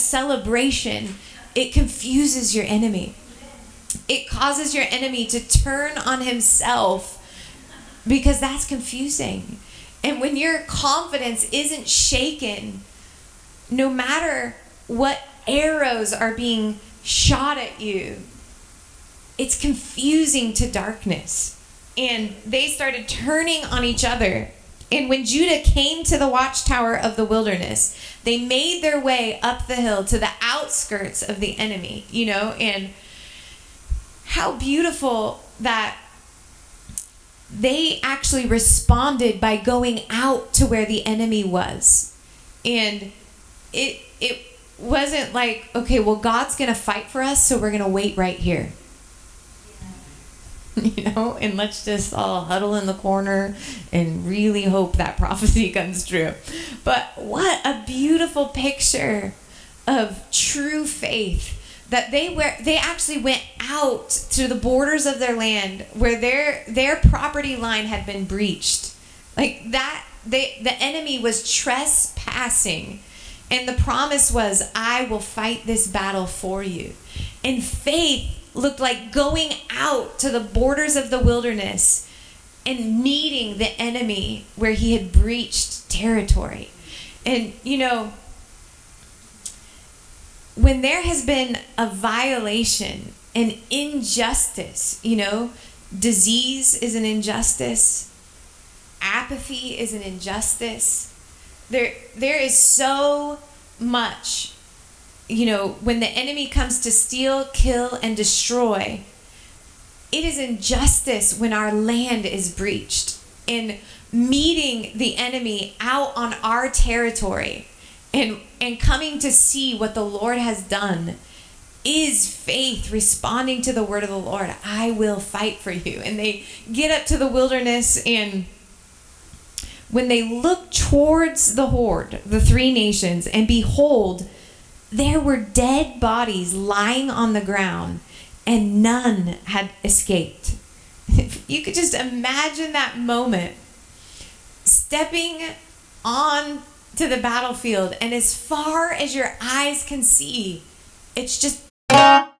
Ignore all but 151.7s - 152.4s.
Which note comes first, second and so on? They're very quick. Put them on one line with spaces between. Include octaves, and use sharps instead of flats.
C4 C#4 D#4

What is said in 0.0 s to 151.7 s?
celebration, it confuses your enemy. It causes your enemy to turn on himself because that's confusing. And when your confidence isn't shaken, no matter what arrows are being shot at you, it's confusing to darkness. And they started turning on each other. And when Judah came to the watchtower of the wilderness, they made their way up the hill to the outskirts of the enemy, you know, and how beautiful that they actually responded by going out to where the enemy was. And it it wasn't like, okay, well God's going to fight for us, so we're going to wait right here. You know, and let's just all huddle in the corner and really hope that prophecy comes true. But what a beautiful picture of true faith that they were they actually went out to the borders of their land where their their property line had been breached. Like that they the enemy was trespassing. And the promise was i will fight this battle for you. And faith looked like going out to the borders of the wilderness and meeting the enemy where he had breached territory. And you know when there has been a violation, an injustice, you know, disease is an injustice, apathy is an injustice. There, there is so much, you know, when the enemy comes to steal, kill, and destroy, it is injustice when our land is breached. In meeting the enemy out on our territory and and coming to see what the Lord has done is faith responding to the word of the Lord. I will fight for you. And they get up to the wilderness and when they look towards the horde, the three nations, and behold, there were dead bodies lying on the ground, and none had escaped. you could just imagine that moment stepping on to the battlefield, and as far as your eyes can see, it's just